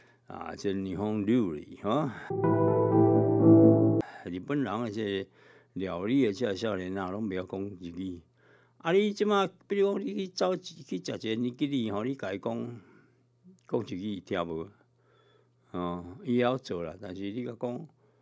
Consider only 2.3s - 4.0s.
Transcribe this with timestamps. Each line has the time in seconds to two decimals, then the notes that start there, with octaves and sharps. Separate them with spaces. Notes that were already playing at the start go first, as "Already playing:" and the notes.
Already playing: A2 E3 F#4 G4
2.44 A2 E3 B4
2.68 A4
2.91 A2 E3 G4
3.16 D4
3.39 A2 E3 C#4
3.64 A3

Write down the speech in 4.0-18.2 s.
日本人诶即个料理诶，即少年啊，拢袂晓讲日语，啊，你即马比如讲你去走去食一个年吉哩，吼，你家己讲。讲一句听无，哦，伊也晓做啦，但是你甲讲，